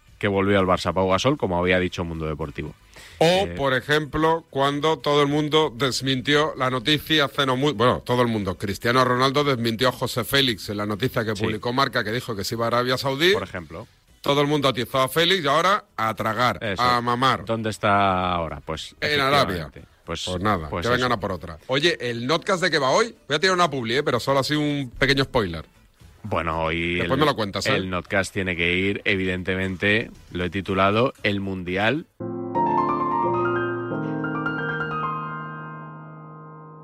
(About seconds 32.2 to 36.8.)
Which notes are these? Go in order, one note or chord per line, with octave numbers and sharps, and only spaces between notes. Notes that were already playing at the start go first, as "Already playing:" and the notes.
Already playing: A2 F3 C4
D3 F3 A3 C4 A#5
A5
C6
D6
C6
A#5
A#2 F3 C4 C6
D#6
F6
G6
D#3 A3 C4
F6
D6
F6
D#3 A#3 G6
G6
F6
D#6
C6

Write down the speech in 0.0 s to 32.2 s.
Que volvió al Barça Pau Gasol, como había dicho Mundo Deportivo. O, Eh, por ejemplo, cuando todo el mundo desmintió la noticia hace no muy... Bueno, todo el mundo. Cristiano Ronaldo desmintió a José Félix en la noticia que Sí. publicó Marca, que dijo que se iba a Arabia Saudí. Por ejemplo. Todo el mundo atizó a Félix y ahora a tragar, Eso. a mamar. ¿Dónde está ahora? Pues En Arabia. Pues, Pues nada, pues que vengan eso. a por otra. Oye, el notcast de que va hoy, voy a tirar una publi, ¿eh? pero solo así un pequeño spoiler. Bueno, hoy Después el, me lo cuentas, ¿eh? el Notcast tiene que ir, evidentemente, lo he titulado El Mundial